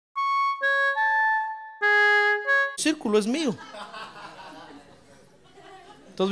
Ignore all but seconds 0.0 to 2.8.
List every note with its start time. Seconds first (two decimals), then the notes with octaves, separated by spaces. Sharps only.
0.17 C#6
0.62 C#5
0.97 A5
1.82 G#4
2.47 C#5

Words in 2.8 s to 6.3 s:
círculo es mío. Entonces